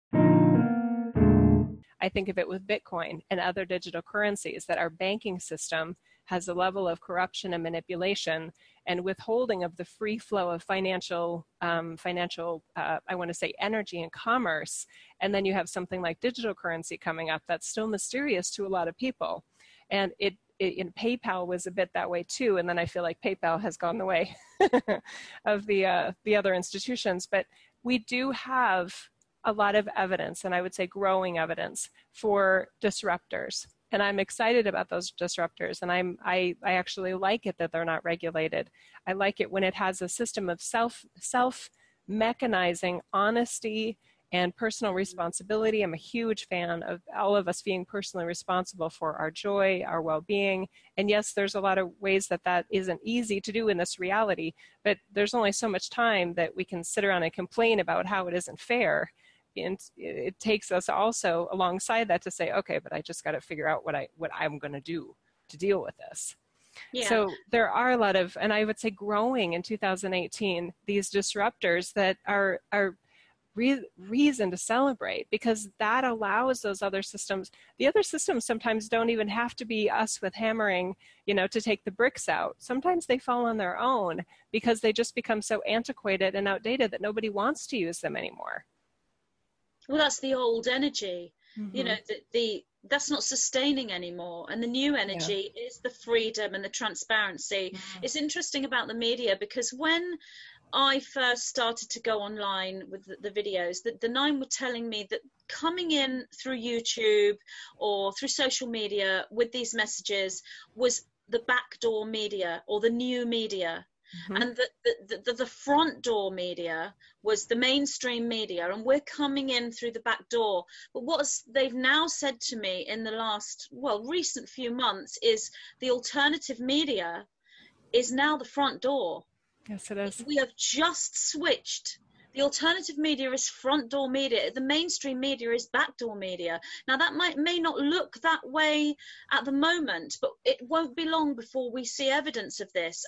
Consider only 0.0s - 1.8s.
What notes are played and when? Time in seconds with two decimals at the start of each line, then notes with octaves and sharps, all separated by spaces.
0.13 A#2 D3 F3 C4 D#4
0.55 A#3 B3
1.15 E2 A#2 D3 G#3 A3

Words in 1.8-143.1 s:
I think of it with Bitcoin and other digital currencies that our banking system has a level of corruption and manipulation and withholding of the free flow of financial, um, financial, uh, I want to say, energy and commerce. And then you have something like digital currency coming up that's still mysterious to a lot of people, and it in PayPal was a bit that way too, and then I feel like PayPal has gone the way of the uh, the other institutions. But we do have a lot of evidence, and I would say growing evidence for disruptors. And I'm excited about those disruptors, and I'm I, I actually like it that they're not regulated. I like it when it has a system of self self mechanizing honesty and personal responsibility. I'm a huge fan of all of us being personally responsible for our joy, our well being. And yes, there's a lot of ways that that isn't easy to do in this reality, but there's only so much time that we can sit around and complain about how it isn't fair. And it takes us also alongside that to say, okay, but I just got to figure out what I what I'm going to do to deal with this. Yeah. So there are a lot of, and I would say growing in 2018, these disruptors that are are re- reason to celebrate because that allows those other systems. The other systems sometimes don't even have to be us with hammering, you know, to take the bricks out. Sometimes they fall on their own because they just become so antiquated and outdated that nobody wants to use them anymore. Well, that's the old energy. Mm-hmm. You know, the, the that's not sustaining anymore and the new energy yeah. is the freedom and the transparency mm-hmm. it's interesting about the media because when I first started to go online with the, the videos, that the nine were telling me that coming in through YouTube or through social media with these messages was the backdoor media or the new media. Mm-hmm. And that the, the, the, front door media was the mainstream media, and we're coming in through the back door. But what they've now said to me in the last, well, recent few months is the alternative media is now the front door. Yes, it is. We have just switched. The alternative media is front door media. The mainstream media is backdoor media. Now that might may not look that way at the moment, but it won't be long before we see evidence of this.